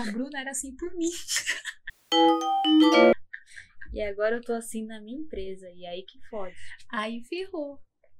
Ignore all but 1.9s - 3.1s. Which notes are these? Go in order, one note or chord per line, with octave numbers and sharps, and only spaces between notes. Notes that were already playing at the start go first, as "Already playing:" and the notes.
E4 B4 G#5
D#6
G5
D#4
E4 B4 A5 D6
A#3 F4 B4 C#5 D#5 F5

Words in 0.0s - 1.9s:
Bruna era assim por mim.